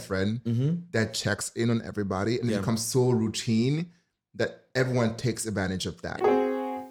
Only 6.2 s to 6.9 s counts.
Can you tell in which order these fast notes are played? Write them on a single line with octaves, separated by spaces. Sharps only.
F#4 G#4 C4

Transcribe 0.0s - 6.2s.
friend mm-hmm. that checks in on everybody, and it becomes so routine that everyone takes advantage of that.